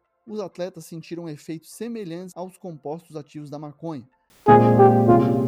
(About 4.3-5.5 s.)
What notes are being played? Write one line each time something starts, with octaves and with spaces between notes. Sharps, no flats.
A#2 G#3 C4 F4 G#4 C5
G4
C3 G3 A#3 C#4 F4 G#4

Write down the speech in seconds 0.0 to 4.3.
os atletas sentiram efeitos semelhantes aos compostos ativos da maconha: